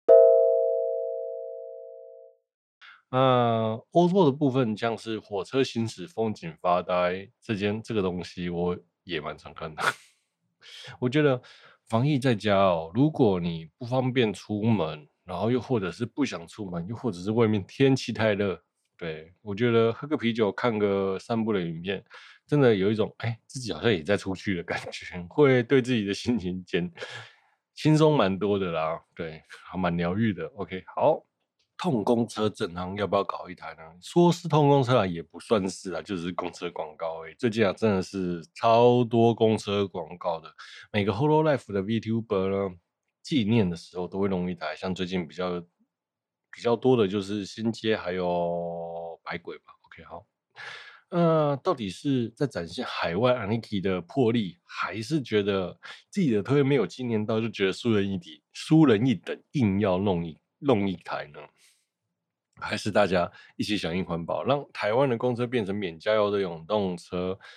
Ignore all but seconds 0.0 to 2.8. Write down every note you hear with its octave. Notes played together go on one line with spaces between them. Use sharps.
A#4 C5 E5